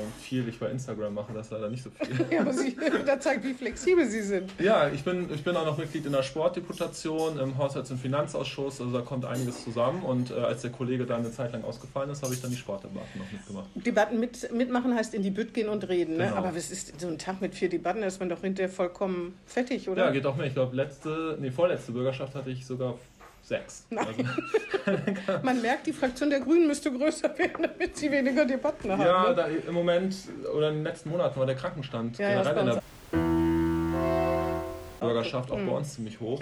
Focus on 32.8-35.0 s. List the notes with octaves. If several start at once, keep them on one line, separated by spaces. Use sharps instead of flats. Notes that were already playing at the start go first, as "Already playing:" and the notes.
E2 E3
F#4 C5 E5